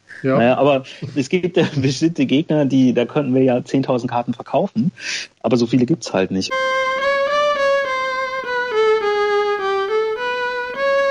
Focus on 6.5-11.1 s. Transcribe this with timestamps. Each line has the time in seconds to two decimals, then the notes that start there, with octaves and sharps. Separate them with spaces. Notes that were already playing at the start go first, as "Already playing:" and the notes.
Already playing: C5
7.00 C#5
7.30 D5
7.58 C#5
7.87 C5
8.46 B4
8.74 A4
9.04 G#4
9.61 G4
9.91 A4
10.18 B4
10.76 C#5